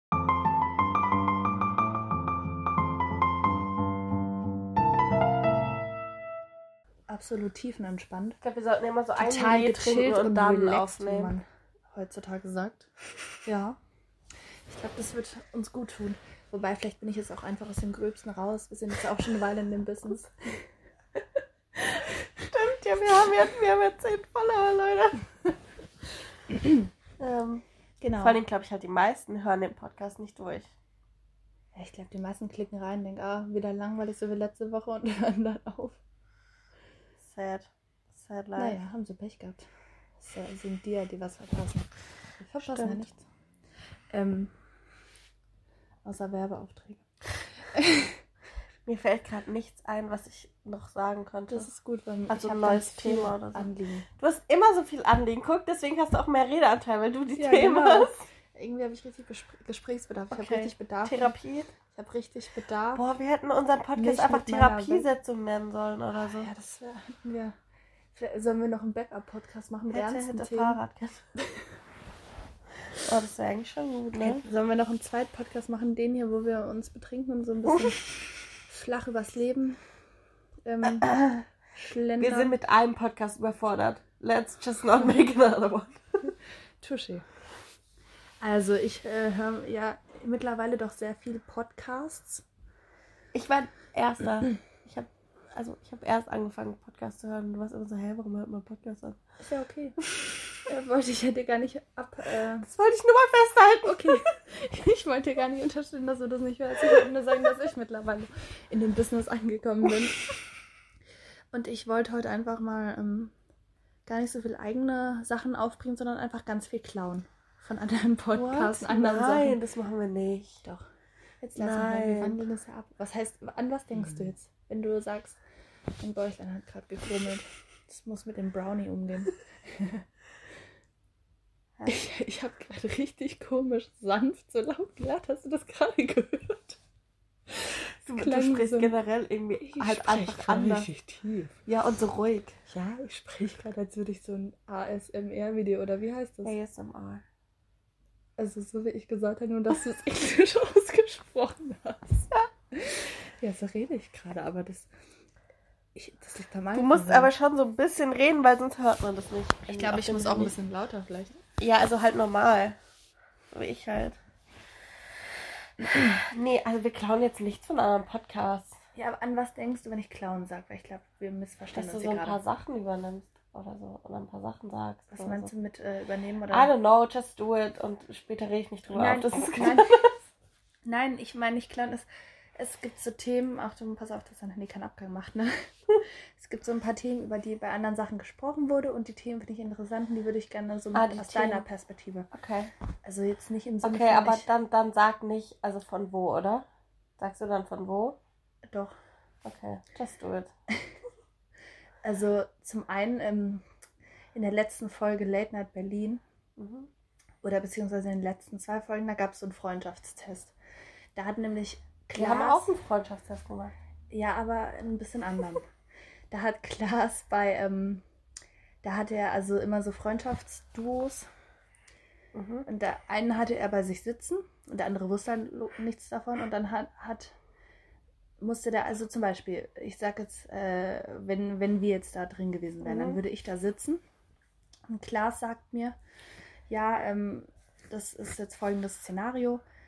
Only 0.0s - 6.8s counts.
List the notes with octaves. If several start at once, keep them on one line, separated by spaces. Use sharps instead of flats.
F2 D6
C6
F2 A5
B5
G2 C6
D6
B5
G2 C6
C6
A2 D6
D6
A2 D6
D6
F2 D6
D6
F2
D6
F2 C6
B5
F2
C6
G2 C6
G2
G2
G2
C2 A5
A5
B5
C2 E5
F5
A2 E5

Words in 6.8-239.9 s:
absolut tiefenentspannt. Ich glaube, wir sollten immer so Total ein gechillt und, und dann relaxed, aufnehmen. Wie man heutzutage sagt. Ja. Ich glaube, das wird uns gut tun. Wobei, vielleicht bin ich jetzt auch einfach aus dem Gröbsten raus. Wir sind jetzt auch schon eine Weile in dem Business. Stimmt, ja, wir haben jetzt, wir haben jetzt 10 Follower, Leute. ähm, genau. Vor allem, glaube ich, halt die meisten hören den Podcast nicht durch. Ja, ich glaube, die meisten klicken rein und denken, ah, wieder langweilig, so wie letzte Woche und hören dann auf. Sad. Sad life. Naja, haben sie Pech gehabt. Das sind die ja, die was verpassen. Wir verpassen Stimmt. ja nichts. Ähm, außer Werbeaufträge. Mir fällt gerade nichts ein, was ich noch sagen konnte. Das ist gut, weil also ein neues Thema oder so. Anliegen. Du hast immer so viel Anliegen. Guck, deswegen hast du auch mehr Redeanteil, weil du die ja, Themen genau. hast. Irgendwie habe ich richtig Gesprächsbedarf. Ich habe richtig Bedarf. Therapie. Ich habe richtig Bedarf. Boah, wir hätten unseren Podcast einfach Therapiesitzung nennen sollen oder so. Ja, das hätten wir Sollen wir noch einen Backup-Podcast machen mit hätte, ernsten hätte Themen? Fahrradkette. oh, das wäre eigentlich schon gut, ne? Sollen wir noch einen zweiten Podcast machen, den hier, wo wir uns betrinken und so ein bisschen flach übers Leben ähm, schlendern? Wir sind mit einem Podcast überfordert. Let's just not make another one. Touché. Also ich äh, höre ja mittlerweile doch sehr viele Podcasts. Ich war erster. Ich habe also ich habe erst angefangen, Podcasts zu hören. Du warst immer so, hä, warum hört man Podcasts an? Ist ja okay. äh, wollte ich hätte gar nicht ab. Äh... Das wollte ich nur mal festhalten. Okay. ich wollte gar nicht unterstellen, dass du das nicht hörst. Ich wollte nur sagen, dass ich mittlerweile in dem Business angekommen bin. Und ich wollte heute einfach mal ähm, gar nicht so viel eigene Sachen aufbringen, sondern einfach ganz viel klauen. Von anderen Podcasts, What? anderen Nein, Sachen. Nein, das machen wir nicht. Doch. Jetzt lassen wir wir wandeln das ja ab. Was heißt, an was denkst du jetzt, wenn du sagst, mein Bäuchlein hat gerade gekrummelt. Das muss mit dem Brownie umgehen. ich ich habe gerade richtig komisch sanft so laut gelacht. Hast du das gerade gehört? Du, du sprichst so, generell irgendwie ich halt einfach anders. tief. Ja, und so ruhig. Ja, ich spreche gerade, als würde ich so ein ASMR-Video oder wie heißt das? ASMR. Also so wie ich gesagt habe, nur dass du es Englisch ausgesprochen hast. ja, so rede ich gerade, aber das ich, das liegt an Du musst aber schon so ein bisschen reden, weil sonst hört man das nicht. Ich glaube, ich muss auch ein bisschen lauter vielleicht. Ja, also halt normal. So wie ich halt. nee, also wir klauen jetzt nichts von anderen Podcasts. Ja, aber an was denkst du, wenn ich klauen sage? Weil ich glaube, wir missverstehen Dass du so ein paar Sachen übernimmst oder so. Oder ein paar Sachen sagst. Was meinst so. du mit äh, übernehmen oder? I don't know, just do it. Und später rede ich nicht drüber nein, auf. Das ist nein, nein, ich meine nicht klauen. Ist, es gibt so Themen, Achtung, pass auf, dass er nee, keinen Abgang macht, ne? Es gibt so ein paar Themen, über die bei anderen Sachen gesprochen wurde und die Themen finde ich interessant und die würde ich gerne so ah, aus Themen. deiner Perspektive. Okay. Also jetzt nicht im Sinne Okay, aber dann, dann sag nicht, also von wo, oder? Sagst du dann von wo? Doch. Okay, just do it. also zum einen ähm, in der letzten Folge Late Night Berlin mhm. oder beziehungsweise in den letzten zwei Folgen, da gab es so einen Freundschaftstest. Da hat nämlich Klaas, Wir haben auch einen Freundschaftstest gemacht. Ja, aber ein bisschen anderen. Da hat Klaas bei, ähm, da hatte er also immer so Freundschaftsduos. Mhm. Und der einen hatte er bei sich sitzen und der andere wusste halt nichts davon. Und dann hat, hat musste der, also zum Beispiel, ich sag jetzt, äh, wenn, wenn wir jetzt da drin gewesen wären, mhm. dann würde ich da sitzen. Und Klaas sagt mir, ja, ähm, das ist jetzt folgendes Szenario